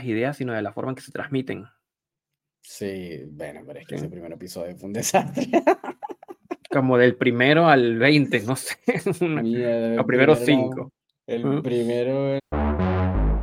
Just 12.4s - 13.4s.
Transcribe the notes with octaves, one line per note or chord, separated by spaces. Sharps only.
D2
F#2
G#1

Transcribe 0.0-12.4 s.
ideas, sino de la forma en que se transmiten. Sí, bueno, pero es que Sí. ese primer episodio fue un desastre. Como del primero al 20, no sé. una- el Los primeros primero, cinco. El Ujú. primero,